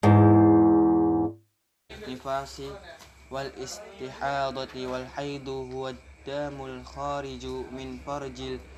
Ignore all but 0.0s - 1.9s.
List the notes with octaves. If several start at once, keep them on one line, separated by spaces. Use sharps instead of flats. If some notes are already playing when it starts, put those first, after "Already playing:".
E2 G#2